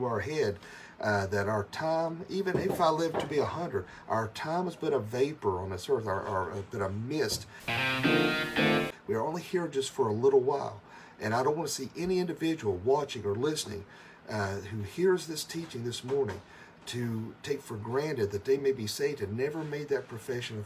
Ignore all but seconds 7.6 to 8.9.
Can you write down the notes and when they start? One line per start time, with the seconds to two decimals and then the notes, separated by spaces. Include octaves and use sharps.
7.69 A#2
7.78 C3
8.04 D3 D#3 F3 A#3 D#4 A#4
8.57 D3 D#3 A3 C4 F4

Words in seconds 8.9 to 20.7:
We are only here just for a little while. And I don't want to see any individual watching or listening uh, who hears this teaching this morning to take for granted that they may be saved and never made that profession of